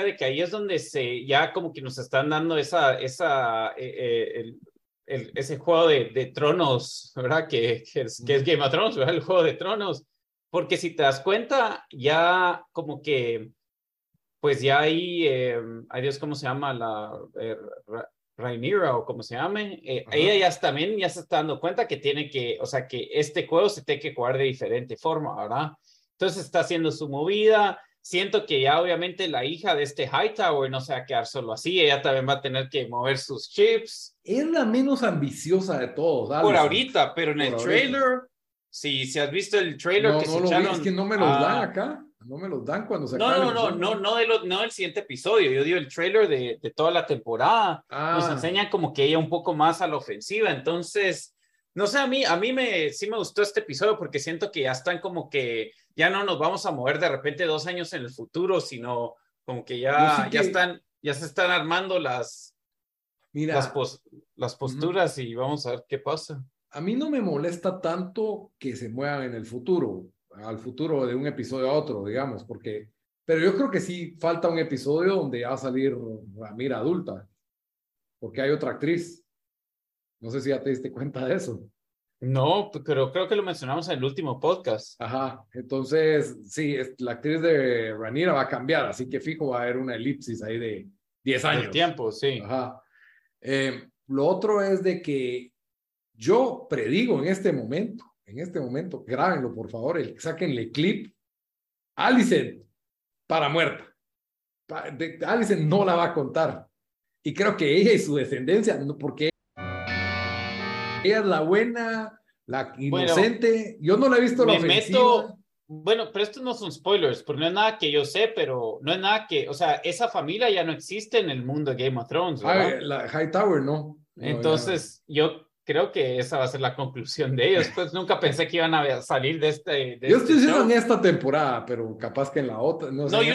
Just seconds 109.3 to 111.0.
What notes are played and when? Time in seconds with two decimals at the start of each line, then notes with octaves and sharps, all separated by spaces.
109.57 F#2 B2 D5 F#5
109.88 F#2 A#2 G3 A6 C#7
110.59 G4 A4 D#5